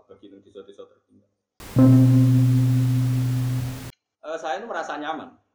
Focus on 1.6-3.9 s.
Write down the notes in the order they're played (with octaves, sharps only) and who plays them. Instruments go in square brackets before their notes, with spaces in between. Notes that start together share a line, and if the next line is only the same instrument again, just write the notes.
[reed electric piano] B2 C4